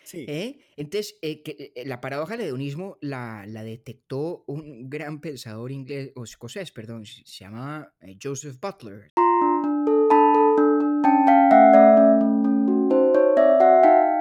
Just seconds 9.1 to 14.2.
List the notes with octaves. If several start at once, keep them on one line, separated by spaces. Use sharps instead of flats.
F4 A#5 C6
D4
D4
A4
D4 A5 B5
A4
D4
D4
C#4 G5 A5
C#4 F5 G5
A3 E5 F#5
A3 D5 E5
C#4
A3
C#4
F#4
D#4 C5
D#4 C#5
C4 D5 E5
F#4 E5 F#5
D#4 F5 G5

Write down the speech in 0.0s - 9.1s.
Sí. ¿Eh? Entonces, eh, que, eh, la paradoja del hedonismo la, la, detectó un gran pensador inglés, o escocés, perdón, se llama Joseph Butler.